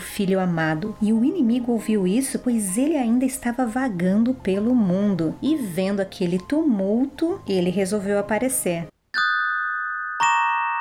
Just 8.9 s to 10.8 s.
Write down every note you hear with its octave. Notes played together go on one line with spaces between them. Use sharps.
D#6 F#6 G6 A6
A#5 C#6 D6 A#6 E7
C#6